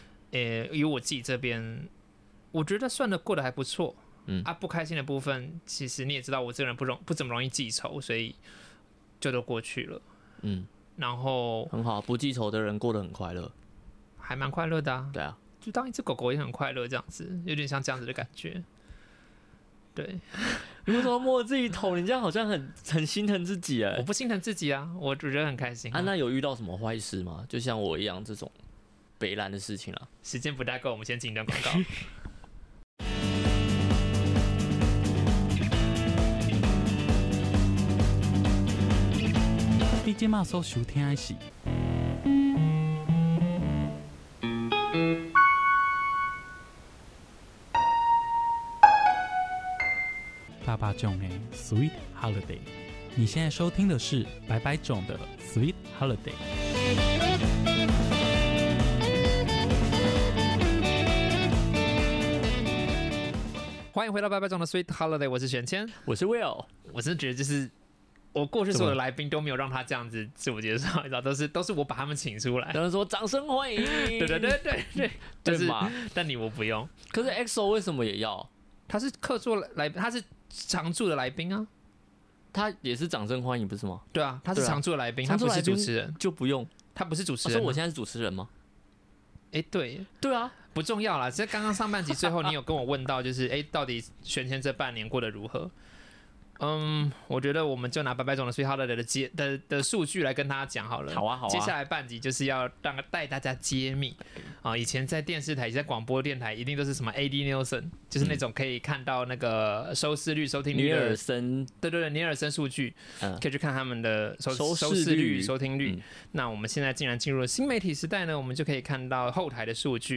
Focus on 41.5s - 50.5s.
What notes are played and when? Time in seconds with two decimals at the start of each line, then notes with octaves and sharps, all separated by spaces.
41.66 E1
42.26 C#4
42.57 D#3
43.09 E3
43.41 F3
43.60 D2
44.43 A#2
44.72 G#4
44.94 E3
45.35 C#6 F#6 C#7
47.75 A#5
48.83 G#5
49.06 F#5
49.80 C7